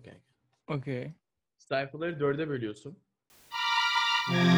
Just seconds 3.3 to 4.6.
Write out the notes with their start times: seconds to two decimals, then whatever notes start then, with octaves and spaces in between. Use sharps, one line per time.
3.49 A#5 B5 D6 F6
4.26 C3 F3 D6 G#6 A#6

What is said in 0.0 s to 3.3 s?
kanka? Okey. sayfaları dörde bölüyorsun.